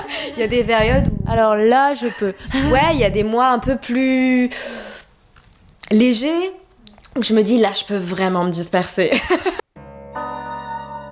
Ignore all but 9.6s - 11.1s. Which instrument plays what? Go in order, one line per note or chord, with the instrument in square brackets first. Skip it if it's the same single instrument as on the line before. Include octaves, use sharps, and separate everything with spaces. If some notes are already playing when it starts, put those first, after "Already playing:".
[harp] C#2
[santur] B3 D4 [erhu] A#5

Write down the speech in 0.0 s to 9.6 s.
il y a des périodes où... Alors là, je peux. ouais, il y a des mois un peu plus légers. Où je me dis, là, je peux vraiment me disperser.